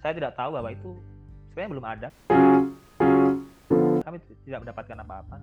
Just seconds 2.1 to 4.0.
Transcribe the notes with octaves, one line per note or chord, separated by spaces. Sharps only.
C#3 F#3 C#4 F4 G#4
C#3 F#3 C#4 F4 G#4
D3 F3 B3 F4 A4